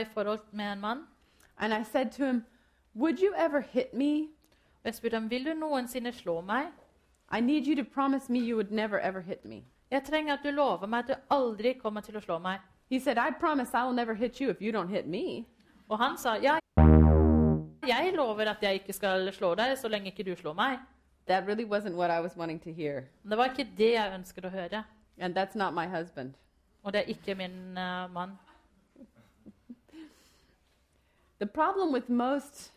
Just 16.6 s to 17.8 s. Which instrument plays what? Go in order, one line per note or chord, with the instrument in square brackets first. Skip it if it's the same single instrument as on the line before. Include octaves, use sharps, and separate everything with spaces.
[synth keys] D#2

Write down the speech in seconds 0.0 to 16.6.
forhold med en mann, and I said to him, Would you ever hit me? og jeg spurte ham vil du noensinne slå meg, I need you to promise me you would never ever hit me. jeg trenger at du lover meg at du aldri kommer til å slå meg. He said, I promise I will never hit you if you don't hit me. Og han sa ja,